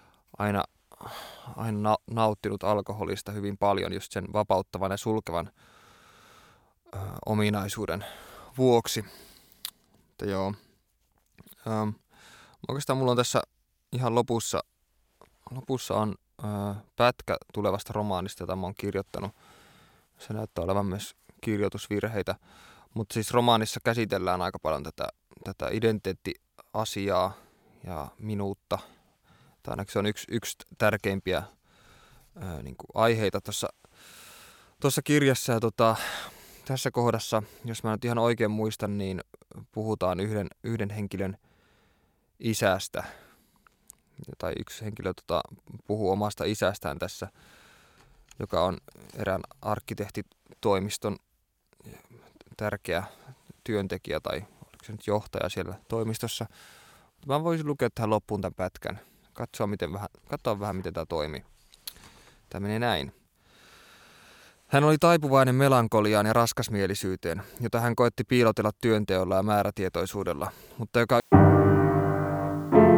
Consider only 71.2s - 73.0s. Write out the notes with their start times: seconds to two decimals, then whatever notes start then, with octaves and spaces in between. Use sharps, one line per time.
71.32 G1 G2 D#3 G3
72.72 F#2 C#3 F3 A3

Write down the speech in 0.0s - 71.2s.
aina, aina nauttinut alkoholista hyvin paljon just sen vapauttavan ja sulkevan ö, ominaisuuden vuoksi. Mutta joo. Ähm, oikeastaan mulla on tässä ihan lopussa, lopussa on ö, pätkä tulevasta romaanista, jota mä oon kirjoittanut. Se näyttää olevan myös kirjoitusvirheitä. Mutta siis romaanissa käsitellään aika paljon tätä, tätä identiteettiasiaa ja minuutta. Tai ainakin se on yksi, yksi tärkeimpiä ää, niin kuin aiheita tuossa tuossa kirjassa. Ja tota, tässä kohdassa, jos mä nyt ihan oikein muistan, niin puhutaan yhden, yhden henkilön isästä. Tai yksi henkilö tota, puhuu omasta isästään tässä, joka on erään arkkitehtitoimiston tärkeä työntekijä tai oliko se nyt johtaja siellä toimistossa. Mä voisin lukea tähän loppuun tämän pätkän, katsoa, miten vähän, katsoa vähän, miten tämä toimii. Tämä menee näin. Hän oli taipuvainen melankoliaan ja raskasmielisyyteen, jota hän koetti piilotella työnteolla ja määrätietoisuudella, mutta joka